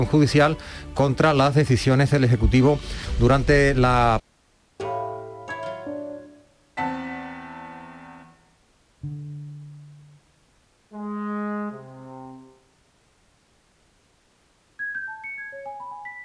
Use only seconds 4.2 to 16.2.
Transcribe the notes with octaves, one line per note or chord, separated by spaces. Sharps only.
A2 G4 F5 G#5 B5
E4 C#5 B5 G#6
F#3 F4
D4
E2 C4 F#5 A5 B6
D3
G#3
C3
G#6
G6
A5
C#7
G#6
C#5
G#5
B5
G#5
B6